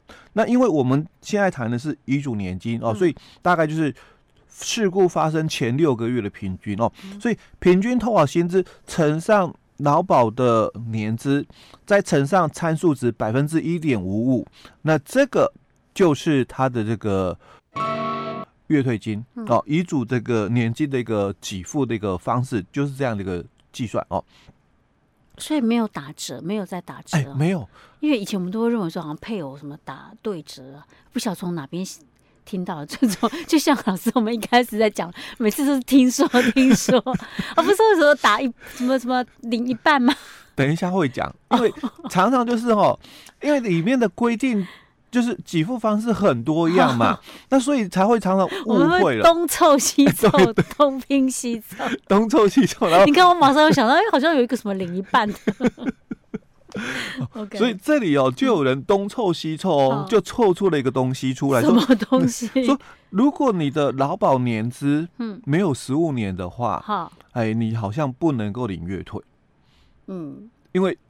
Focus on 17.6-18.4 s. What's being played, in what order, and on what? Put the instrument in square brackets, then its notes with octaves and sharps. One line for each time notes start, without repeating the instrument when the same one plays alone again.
[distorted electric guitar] D3 G3 [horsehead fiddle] A#3 E5 [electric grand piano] C#6 E6